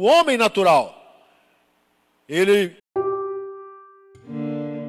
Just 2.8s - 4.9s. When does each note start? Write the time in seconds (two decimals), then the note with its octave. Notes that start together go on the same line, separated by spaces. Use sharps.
2.96 G4
4.25 D3 A#3